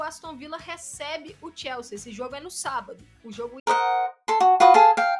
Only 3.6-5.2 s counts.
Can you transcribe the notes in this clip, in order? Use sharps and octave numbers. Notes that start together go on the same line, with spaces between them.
A#4 C5 D#5 F#5
A4 C6
F#4
F4 F#4 B4 D#5
G#4 A4 F5 A5
F5 G5